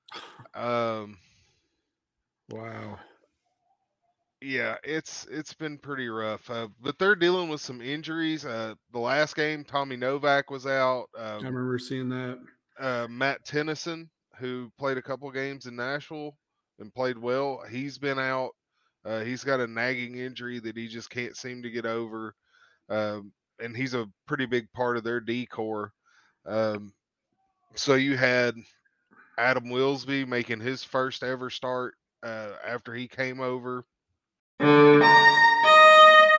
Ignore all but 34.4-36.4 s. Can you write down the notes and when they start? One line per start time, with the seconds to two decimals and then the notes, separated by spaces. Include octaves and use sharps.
34.61 D3
35.03 A#5
35.65 D#5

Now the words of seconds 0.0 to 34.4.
Um, Wow. Yeah, it's it's been pretty rough, uh, but they're dealing with some injuries. Uh, the last game, Tommy Novak was out. I Um, remember seeing that. uh, Matt Tennyson, who played a couple games in Nashville and played well, he's been out. Uh, he's got a nagging injury that he just can't seem to get over, um, and he's a pretty big part of their D core. Um, so you had Adam Wilsby making his first ever start uh, after he came over,